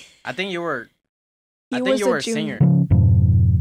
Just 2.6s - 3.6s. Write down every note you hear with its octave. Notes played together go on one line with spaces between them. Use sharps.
C#3 F3 C#4
F2 G#2 B2 F3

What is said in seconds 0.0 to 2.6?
I think you were. I think was you were a junior.